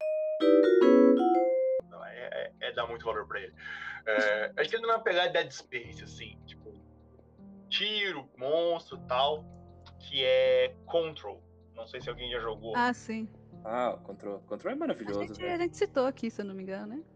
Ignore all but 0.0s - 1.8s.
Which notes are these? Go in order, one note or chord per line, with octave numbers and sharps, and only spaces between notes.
D#5
D#4 E4 G4 B4 D5
F4 F#4 A#4
B3 C#4 E4 G#4 B4 C#5
E4 F4 F#5
C5